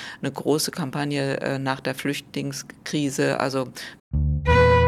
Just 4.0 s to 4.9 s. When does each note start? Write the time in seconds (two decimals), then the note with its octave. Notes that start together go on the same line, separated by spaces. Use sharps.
4.13 D2
4.47 E2 A#2 B4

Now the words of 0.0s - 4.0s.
eine große Kampagne äh, nach der Flüchtlingskrise, also